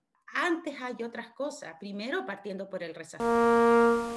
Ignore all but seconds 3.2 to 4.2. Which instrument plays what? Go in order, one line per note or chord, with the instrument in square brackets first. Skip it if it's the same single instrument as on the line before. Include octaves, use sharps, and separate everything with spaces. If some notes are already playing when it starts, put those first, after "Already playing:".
Already playing: [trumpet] A#3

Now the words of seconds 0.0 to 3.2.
antes hay otras cosas. Primero partiendo por el,